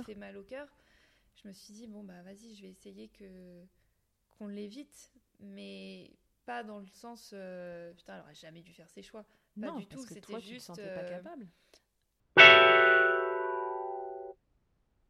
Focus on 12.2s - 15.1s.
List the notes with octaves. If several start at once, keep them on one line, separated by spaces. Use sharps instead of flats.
F#4 G4 A4 B4 C#5 E5